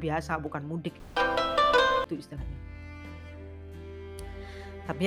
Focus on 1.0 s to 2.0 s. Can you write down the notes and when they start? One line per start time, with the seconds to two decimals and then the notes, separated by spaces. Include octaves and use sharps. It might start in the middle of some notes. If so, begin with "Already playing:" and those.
1.16 E3 G3 C4 G5
1.37 E5
1.58 D5
1.73 B4
1.78 C5